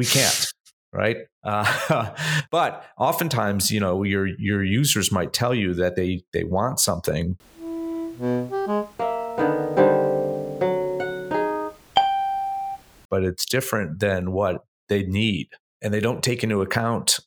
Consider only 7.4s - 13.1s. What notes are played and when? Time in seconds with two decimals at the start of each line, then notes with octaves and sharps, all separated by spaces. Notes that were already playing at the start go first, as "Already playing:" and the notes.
7.53 E4
8.15 B2
8.52 G4
8.67 G#3
8.99 A#3 E5
9.38 D3 D#3 B3
9.77 D3 D#3 G3 C4
10.61 F#3
11.00 F#5
11.31 D#4 G#4
11.97 G5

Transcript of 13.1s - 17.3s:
but it's different than what they need, and they don't take into account